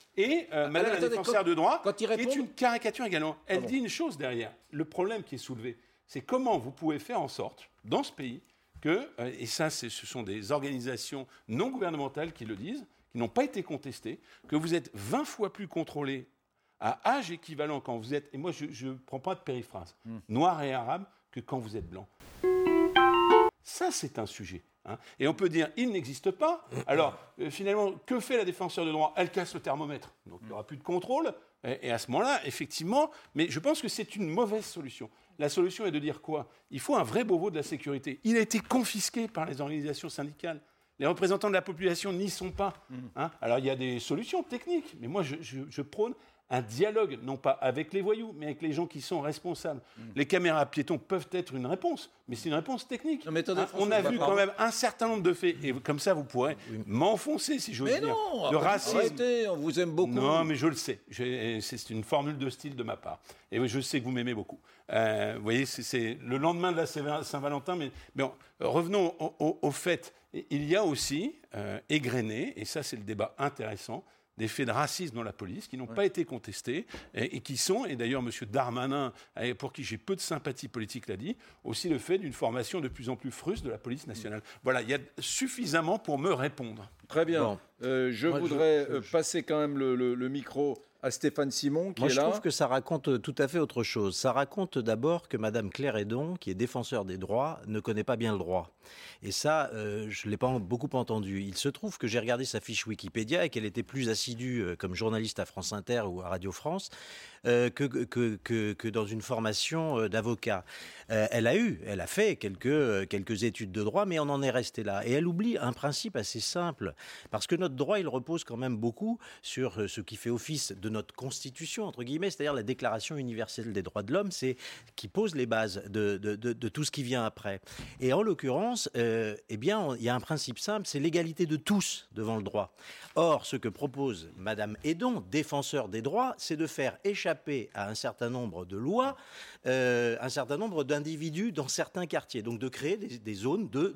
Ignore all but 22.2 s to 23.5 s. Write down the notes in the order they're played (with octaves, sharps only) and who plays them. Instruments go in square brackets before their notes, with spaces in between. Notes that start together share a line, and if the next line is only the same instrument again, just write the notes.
[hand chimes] F#4
[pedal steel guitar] E4
[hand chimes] F4 C6 E6 [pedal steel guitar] G5
[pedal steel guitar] A#5
[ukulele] F#4 A4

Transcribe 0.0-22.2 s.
et euh, Madame la défenseur de droit, qui est une caricature également. Elle dit une chose derrière. Le problème qui est soulevé, c'est comment vous pouvez faire en sorte, dans ce pays, que, euh, et ça ce sont des organisations non gouvernementales qui le disent, qui n'ont pas été contestées, que vous êtes 20 fois plus contrôlé à âge équivalent quand vous êtes, et moi je ne prends pas de périphrase, hmm. noir et arabe, que quand vous êtes blanc.